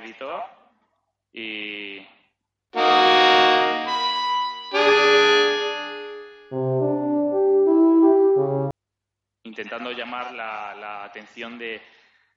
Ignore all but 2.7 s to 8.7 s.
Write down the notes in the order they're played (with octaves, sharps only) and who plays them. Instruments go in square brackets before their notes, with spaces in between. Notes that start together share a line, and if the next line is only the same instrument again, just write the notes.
[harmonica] A#3 D#4 F#4
B5
D4 G#4
[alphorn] C3
D4
G4
E4
G4
C#3